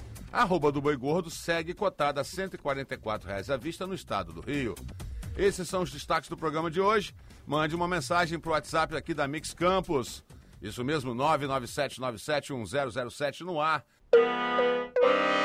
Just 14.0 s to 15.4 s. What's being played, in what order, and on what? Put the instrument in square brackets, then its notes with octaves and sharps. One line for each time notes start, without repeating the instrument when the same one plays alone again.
[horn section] F3 G#3 B3 [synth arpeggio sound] A#4
[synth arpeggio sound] B4
B4
[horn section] G2 D#3 G3 C4 D#4 [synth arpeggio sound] C5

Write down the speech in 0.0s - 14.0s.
A arroba do boi gordo segue cotada a 144 reais à vista no estado do Rio. Esses são os destaques do programa de hoje. Mande uma mensagem para o WhatsApp aqui da Mix Campos. Isso mesmo, 997971007 no ar.